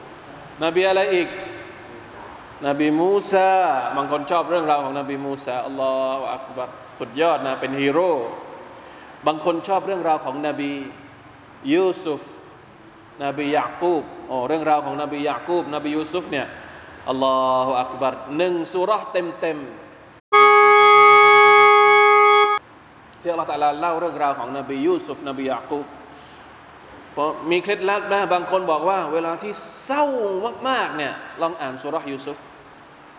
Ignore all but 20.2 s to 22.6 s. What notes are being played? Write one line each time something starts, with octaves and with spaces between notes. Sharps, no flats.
G#4 C#6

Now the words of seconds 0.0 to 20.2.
นบีอะไรอีกนบีมูซาบางคนชอบเรื่องราวของนบีมูซาอัลลอฮฺอักบัรสุดยอดนะเป็นฮีโร่บางคนชอบเรื่องราวของนบียูซุฟนบียาคูบโอ้เรื่องราวของนบียาคูบนบียูซุฟเนี่ย الله أكبرหนึ่งซูเราะฮ์เต็มเต็ม